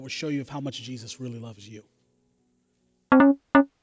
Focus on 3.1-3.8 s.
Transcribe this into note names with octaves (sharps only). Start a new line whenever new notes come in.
C4
C#4
C#4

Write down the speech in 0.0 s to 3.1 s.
will show you of how much Jesus really loves you.